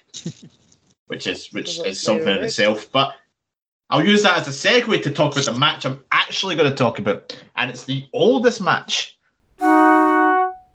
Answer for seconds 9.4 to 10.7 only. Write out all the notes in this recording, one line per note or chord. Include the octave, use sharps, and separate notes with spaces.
D#4 F#4 F#5